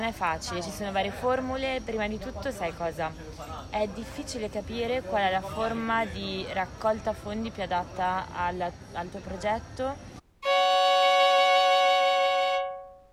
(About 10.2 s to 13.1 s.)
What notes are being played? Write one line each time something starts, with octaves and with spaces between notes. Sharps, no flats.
C#5 F#5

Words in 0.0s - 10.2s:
è facile, ci sono varie formule, prima di tutto sai cosa? È difficile capire qual è la forma di raccolta fondi più adatta alla, al tuo progetto